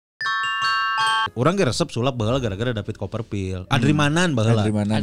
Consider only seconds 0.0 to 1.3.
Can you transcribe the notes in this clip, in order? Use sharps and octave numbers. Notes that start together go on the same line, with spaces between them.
A6
C#6 E6 G6
F7
C#6 E6 G6 F7
A5 C#6 G6
G7